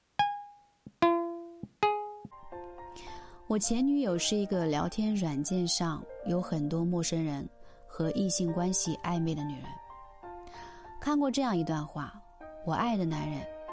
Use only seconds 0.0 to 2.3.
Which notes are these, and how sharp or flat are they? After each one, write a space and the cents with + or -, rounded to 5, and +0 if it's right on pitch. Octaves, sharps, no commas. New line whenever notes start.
G#5 -25
F4 -45
G#4 +5